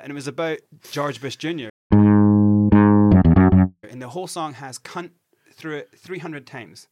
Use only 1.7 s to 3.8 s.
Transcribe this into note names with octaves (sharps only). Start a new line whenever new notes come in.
G#2
G#2
F#2
E2
F#2
F#2